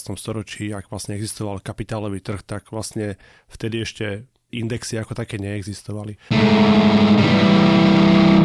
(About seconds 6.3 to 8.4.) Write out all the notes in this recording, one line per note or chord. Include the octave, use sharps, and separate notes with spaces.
G#2 A3
E3 G3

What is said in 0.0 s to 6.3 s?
storočí, ak vlastne existoval kapitálový trh, tak vlastne vtedy ešte indexy ako také neexistovali.